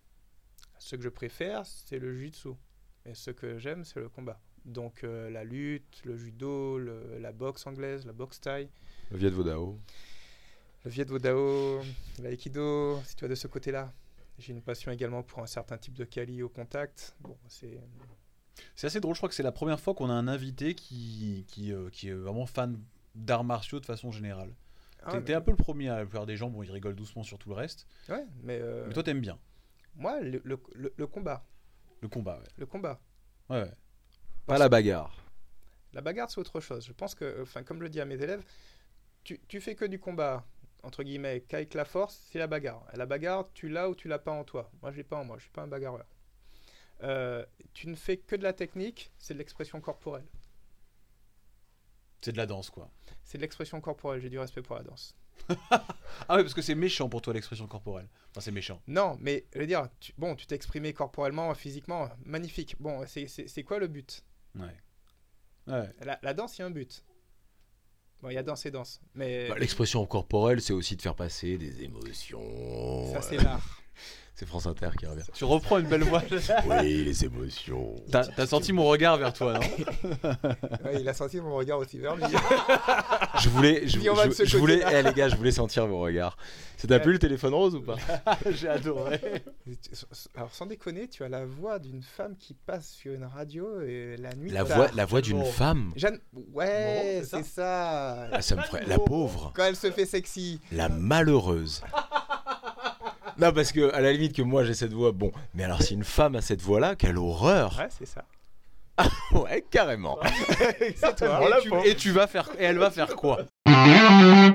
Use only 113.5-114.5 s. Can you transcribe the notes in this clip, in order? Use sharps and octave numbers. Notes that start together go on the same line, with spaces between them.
D3
C3
D3
A3
G3
F#3
G3